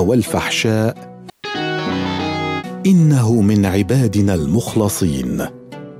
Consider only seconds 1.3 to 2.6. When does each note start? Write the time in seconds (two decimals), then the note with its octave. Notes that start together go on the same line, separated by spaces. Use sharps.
1.45 G#4
1.55 D#3 F#4
1.79 C#5
1.86 F#2
1.92 B4
2.06 A4
2.19 D#3 G#4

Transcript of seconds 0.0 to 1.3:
والفحشاء